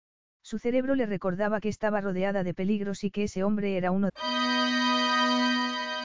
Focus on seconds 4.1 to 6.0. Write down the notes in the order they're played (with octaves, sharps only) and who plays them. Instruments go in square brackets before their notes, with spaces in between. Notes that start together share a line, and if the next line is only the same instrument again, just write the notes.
[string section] B3 D#5 B5 G6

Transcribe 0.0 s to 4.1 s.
Su cerebro le recordaba que estaba rodeada de peligros y que ese hombre era uno